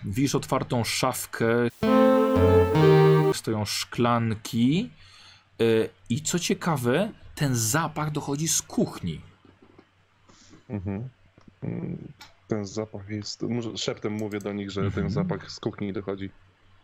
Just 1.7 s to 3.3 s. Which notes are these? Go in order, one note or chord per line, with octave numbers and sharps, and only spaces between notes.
A3 C4 A4
F#2 A4
D#3 D#4 G4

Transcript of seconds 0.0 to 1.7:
widzisz otwartą szafkę,